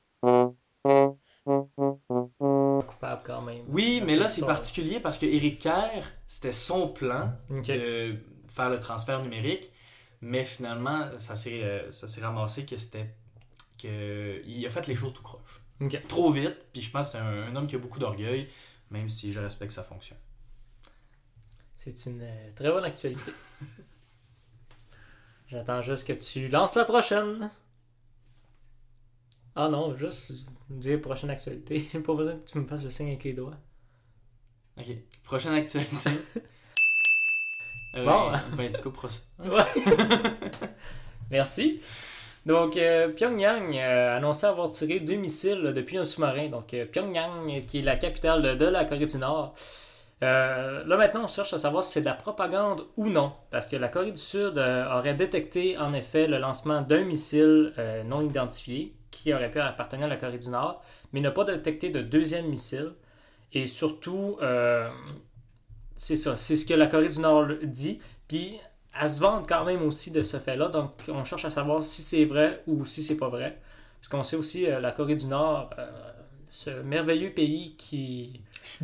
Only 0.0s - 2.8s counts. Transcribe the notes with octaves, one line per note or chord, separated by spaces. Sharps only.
B2
C#3
C#3
C#3
B2
C#3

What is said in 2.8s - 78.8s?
coupable quand même. Oui, mais là, c'est particulier parce que Eric Kerr, c'était son plan Ok. de faire le transfert numérique, mais finalement, ça s'est euh, ça s'est ramassé que c'était que il a fait les choses tout croche. Trop vite, puis je pense que c'est un, un homme qui a beaucoup d'orgueil, même si je respecte sa fonction. C'est une euh, très bonne actualité. J'attends juste que tu lances la prochaine. Ah non, juste me dire prochaine actualité. J'ai pas besoin que tu me fasses le signe avec les doigts. Ok, prochaine actualité. Euh, Bon. ben, du coup. Merci. Donc, euh, Pyongyang euh, a annoncé avoir tiré deux missiles depuis un sous-marin. Donc, euh, Pyongyang, qui est la capitale de, de la Corée du Nord. Là, maintenant, on cherche à savoir si c'est de la propagande ou non. Parce que la Corée du Sud aurait détecté, en effet, le lancement d'un missile non identifié qui aurait pu appartenir à la Corée du Nord, mais n'a pas détecté de deuxième missile. Et surtout, euh, c'est ça, c'est ce que la Corée du Nord dit. Puis, elle se vante quand même aussi de ce fait-là. Donc, on cherche à savoir si c'est vrai ou si c'est pas vrai. Parce qu'on sait aussi, euh, la Corée du Nord, euh, ce merveilleux pays qui Si